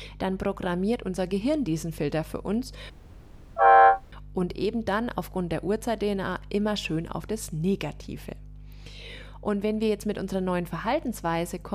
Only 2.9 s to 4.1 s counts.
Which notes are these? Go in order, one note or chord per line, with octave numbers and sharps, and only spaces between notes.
F4 A#4 C#5 E5 G5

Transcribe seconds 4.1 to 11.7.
und eben dann aufgrund der Uhrzeit-DNA immer schön auf das Negative. Und wenn wir jetzt mit unserer neuen Verhaltensweise,